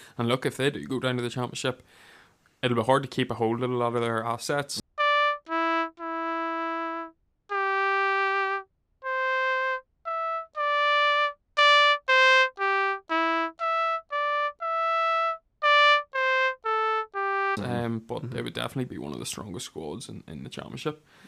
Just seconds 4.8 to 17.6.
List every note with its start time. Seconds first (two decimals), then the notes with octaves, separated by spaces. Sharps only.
4.99 D5
5.49 E4
6.00 E4
7.52 G4
9.05 C5
10.06 E5
10.57 D5
11.58 D5
12.09 C5
12.59 G4
13.10 E4
13.61 E5
14.12 D5
14.62 E5
15.63 D5
16.14 C5
16.65 A4
17.16 G4